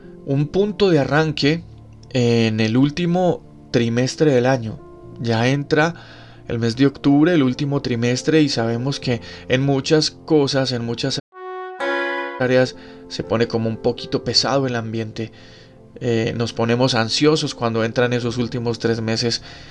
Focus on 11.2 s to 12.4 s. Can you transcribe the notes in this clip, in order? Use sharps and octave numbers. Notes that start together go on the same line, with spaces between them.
F#4
C#4 F4 B4 B5